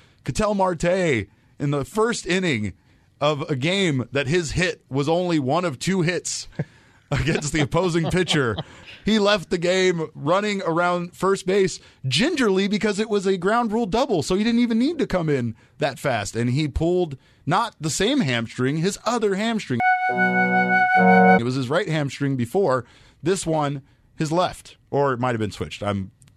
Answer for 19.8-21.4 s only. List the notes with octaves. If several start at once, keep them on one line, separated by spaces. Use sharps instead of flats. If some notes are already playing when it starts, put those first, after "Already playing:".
Already playing: F#5
B2 F#3
A#2 F#3